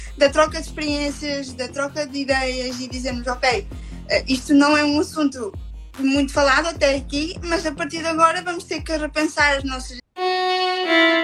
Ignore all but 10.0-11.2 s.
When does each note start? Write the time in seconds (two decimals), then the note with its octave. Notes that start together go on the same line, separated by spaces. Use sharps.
10.18 F#4
10.84 E4 F4